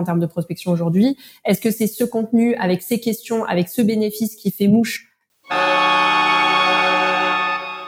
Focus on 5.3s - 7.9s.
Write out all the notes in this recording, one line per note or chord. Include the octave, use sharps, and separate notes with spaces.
D#2 F#3 A5 C#6 D#6